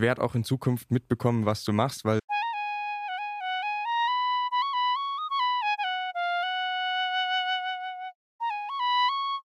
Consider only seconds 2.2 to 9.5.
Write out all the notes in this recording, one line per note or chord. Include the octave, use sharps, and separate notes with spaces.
G#5
A#5
G#5
F#5
G#5
F#5
G#5
A#5
B5
B5
C#6
B5
C#6
D#6
C#6
B5
G#5
G#5
F#5
F5
F#5
A#5
G#5
C#6
B5
C#6